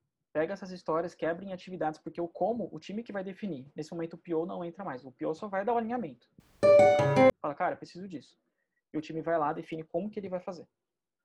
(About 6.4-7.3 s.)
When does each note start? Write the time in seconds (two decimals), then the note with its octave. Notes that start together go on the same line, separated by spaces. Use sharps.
6.63 D5
6.79 F#5
6.99 C#3
7.16 C4